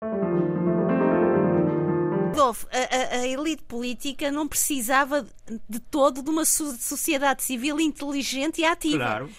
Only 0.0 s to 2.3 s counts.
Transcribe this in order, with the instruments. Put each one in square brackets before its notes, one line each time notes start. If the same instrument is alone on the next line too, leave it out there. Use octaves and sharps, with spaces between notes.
[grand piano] A3
G3
F3
D#3
F3
F3
F3 A3
G3 A#3
A3 C4
D#4 G4
F4 A4
G3 A#3
D#3 G3
F3
D#3
F3
D#3
F3
G3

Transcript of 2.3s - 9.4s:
Adolfo, a, a, elite política não precisava de todo de uma sociedade civil inteligente e ativa. Claro.